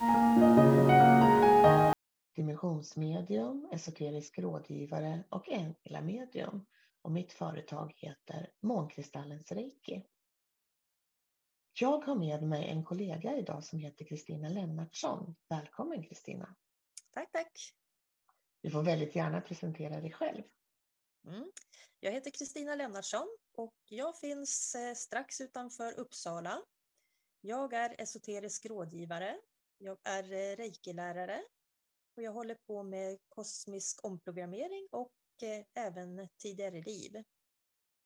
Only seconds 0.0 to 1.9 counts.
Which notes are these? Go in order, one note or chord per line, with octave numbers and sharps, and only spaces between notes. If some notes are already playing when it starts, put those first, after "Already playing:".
Already playing: A#3 A#5
G#5
A#3
A#2
D#5
C#3 D#5
F#3
F#5
A#3
G#3 A#5
G#3 G#5
D#3 D#5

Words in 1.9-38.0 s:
dimensionsmedium, esoterisk rådgivare och medium. Och mitt företag heter Månkristallens Reiki. Jag har med mig en kollega idag som heter Kristina Lennartsson. Välkommen Kristina! Tack, tack! Du får väldigt gärna presentera dig själv. Mm. Jag heter Kristina Lennartsson och jag finns eh, strax utanför Uppsala. Jag är esoterisk rådgivare. Jag är eh, reikilärare och jag håller på med kosmisk omprogrammering och eh, även tidigare liv.